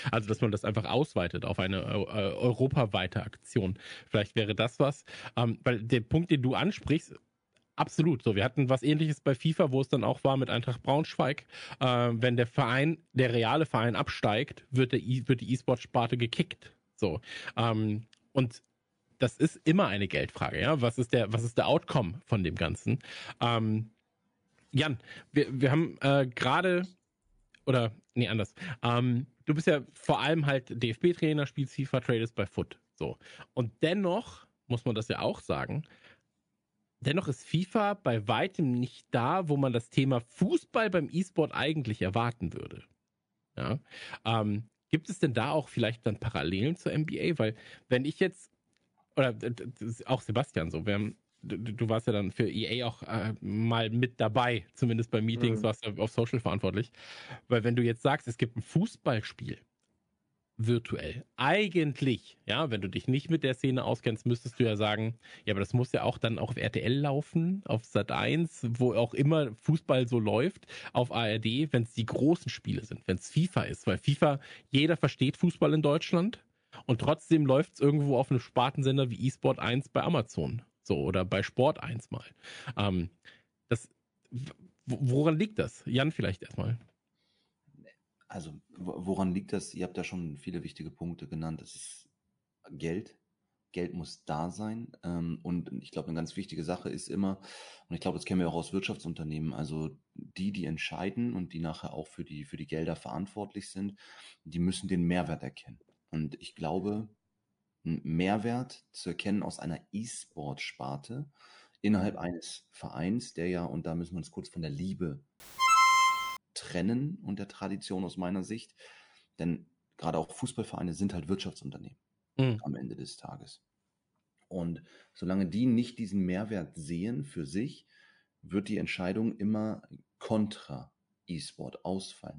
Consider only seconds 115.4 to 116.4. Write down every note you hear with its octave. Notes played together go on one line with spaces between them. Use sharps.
C6
E6
C6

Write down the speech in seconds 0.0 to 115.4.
Also dass man das einfach ausweitet auf eine äh, europaweite Aktion. Vielleicht wäre das was. Ähm, weil der Punkt, den du ansprichst, Absolut. So, wir hatten was ähnliches bei FIFA, wo es dann auch war mit Eintracht Braunschweig. Äh, wenn der Verein, der reale Verein absteigt, wird, der e wird die E-Sport-Sparte gekickt. So. Ähm, und das ist immer eine Geldfrage, ja. Was ist der, was ist der Outcome von dem Ganzen? Ähm, Jan, wir, wir haben äh, gerade oder nee, anders. Ähm, du bist ja vor allem halt DFB-Trainer, spielst FIFA, tradest bei Foot. So. Und dennoch muss man das ja auch sagen. Dennoch ist FIFA bei weitem nicht da, wo man das Thema Fußball beim E-Sport eigentlich erwarten würde. Ja. Ähm, gibt es denn da auch vielleicht dann Parallelen zur NBA? Weil wenn ich jetzt oder auch Sebastian so, wir haben du, du warst ja dann für EA auch äh, mal mit dabei, zumindest bei Meetings, mhm. warst du auf Social verantwortlich. Weil wenn du jetzt sagst, es gibt ein Fußballspiel, virtuell. Eigentlich, ja, wenn du dich nicht mit der Szene auskennst, müsstest du ja sagen, ja, aber das muss ja auch dann auf RTL laufen, auf Sat 1, wo auch immer Fußball so läuft, auf ARD, wenn es die großen Spiele sind, wenn es FIFA ist, weil FIFA, jeder versteht Fußball in Deutschland und trotzdem läuft es irgendwo auf einem Spartensender wie eSport 1 bei Amazon. So, oder bei Sport eins mal. Ähm, das, woran liegt das? Jan vielleicht erstmal. Also, woran liegt das? Ihr habt da schon viele wichtige Punkte genannt. Das ist Geld. Geld muss da sein. Ähm, und ich glaube, eine ganz wichtige Sache ist immer, und ich glaube, das kennen wir auch aus Wirtschaftsunternehmen, also die, die entscheiden und die nachher auch für die, für die Gelder verantwortlich sind, die müssen den Mehrwert erkennen. Und ich glaube, einen Mehrwert zu erkennen aus einer E-Sport-Sparte innerhalb eines Vereins, der ja, und da müssen wir uns kurz von der Liebe